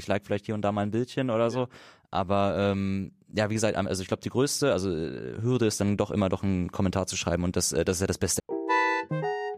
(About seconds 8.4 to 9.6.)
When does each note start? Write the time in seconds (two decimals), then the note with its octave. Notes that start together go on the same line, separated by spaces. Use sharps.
8.49 E4 G4 A#4
8.69 B4 A5 B5
9.11 D#3 C5
9.22 G#4 F#5 A#5